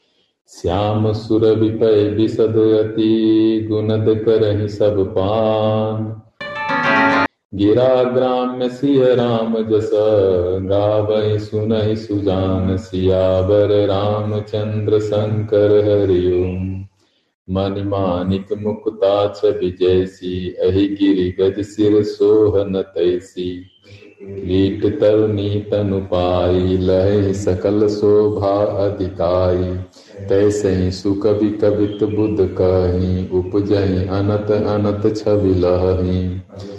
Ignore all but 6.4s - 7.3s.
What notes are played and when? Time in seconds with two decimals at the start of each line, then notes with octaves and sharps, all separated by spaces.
6.41 D5
6.55 A4
6.69 B3 C#4
6.83 A3 A#3 C#4 F4 G4 G#4
6.96 F#4 A#4
7.10 A#3 D4 D#4 F4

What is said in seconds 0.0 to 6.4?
श्याम सुर विपय विशद अति गुणद करहि सब पान